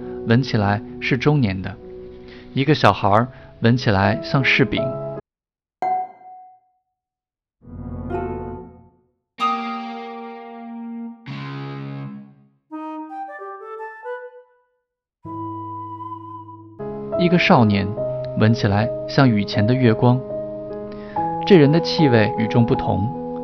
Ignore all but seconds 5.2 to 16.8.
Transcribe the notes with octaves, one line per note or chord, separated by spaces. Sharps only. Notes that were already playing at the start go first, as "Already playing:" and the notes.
F#5
F#1 F2 B2
F4 F#4 A4
A#3 G4 C#5 D#6
C#3 G#3
D#4
G5
D5
G4
A4
A5
B4
G#2 D#3 E4 B5